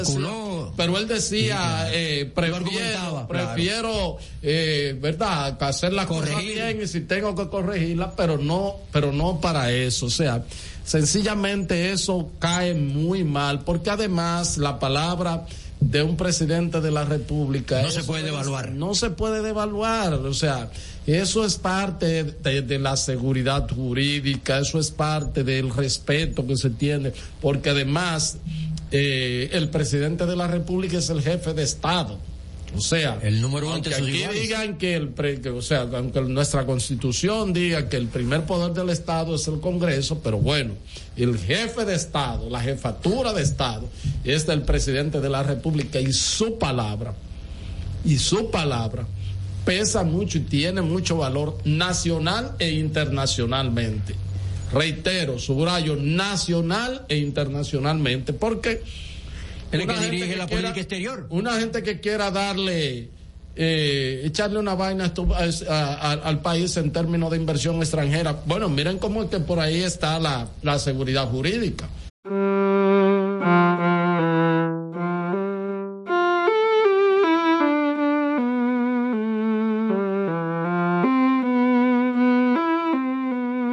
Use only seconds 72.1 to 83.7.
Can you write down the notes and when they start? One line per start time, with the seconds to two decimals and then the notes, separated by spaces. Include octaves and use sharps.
72.29 G3
73.42 F3
73.81 F3
74.19 E3
74.94 F3
75.32 G3
76.08 F4
76.47 A4
76.84 G4
77.23 E4
77.60 D4
77.98 D4
78.37 B3
79.13 A3
79.90 G3
80.27 E3
80.65 F3
81.03 C4
81.42 B3
82.17 B3
82.56 E4
82.93 C4
83.31 B3